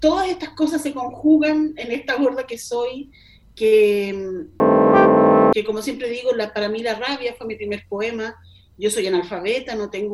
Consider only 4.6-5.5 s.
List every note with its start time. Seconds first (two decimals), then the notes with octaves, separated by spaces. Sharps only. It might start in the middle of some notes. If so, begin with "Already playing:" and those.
Already playing: G2 D#3 A3 C4
4.92 G4